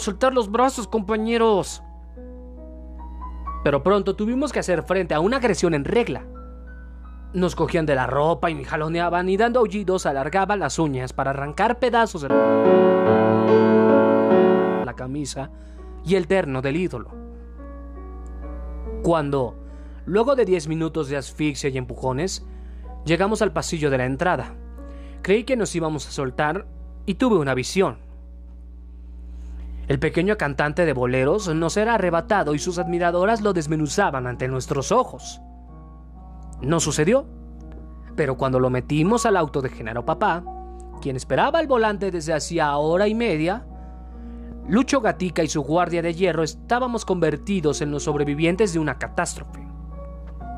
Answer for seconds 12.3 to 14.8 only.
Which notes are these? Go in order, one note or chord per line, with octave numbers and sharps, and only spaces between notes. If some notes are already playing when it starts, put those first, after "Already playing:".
Already playing: A2 A3 C#4
F#3
A2
A3
C#4
F#3